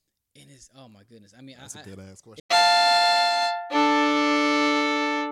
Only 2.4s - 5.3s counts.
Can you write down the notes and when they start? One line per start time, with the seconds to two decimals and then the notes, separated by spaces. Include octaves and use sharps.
2.50 F5 A5
3.71 D4 A4